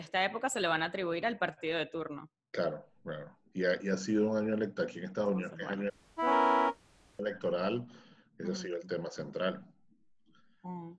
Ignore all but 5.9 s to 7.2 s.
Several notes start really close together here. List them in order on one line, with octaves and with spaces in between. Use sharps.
E4 B3 C#4 A#4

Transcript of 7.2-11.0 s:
electoral, ese ha sido el tema central. Mm.